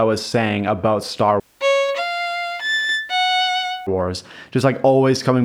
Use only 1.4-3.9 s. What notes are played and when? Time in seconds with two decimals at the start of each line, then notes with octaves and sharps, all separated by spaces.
1.61 C#5
1.97 F5
2.61 A6
3.10 F#5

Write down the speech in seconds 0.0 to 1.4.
I was saying about Star